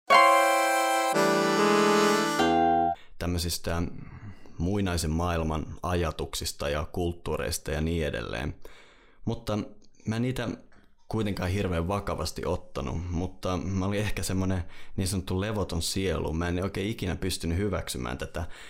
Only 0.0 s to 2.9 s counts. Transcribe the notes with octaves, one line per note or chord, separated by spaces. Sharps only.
E4 C5 C#5 F5 G5 C6
E3 G3 A3 D4
G#3
E2 F5 G5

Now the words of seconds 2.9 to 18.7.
tämmöisistä muinaisen maailman ajatuksista ja kulttuureista ja niin edelleen. Mutta mä niitä kuitenkaan hirveän vakavasti ottanut, mutta mä olin ehkä semmoinen niin sanottu levoton sielu. Mä en oikein ikinä pystynyt hyväksymään tätä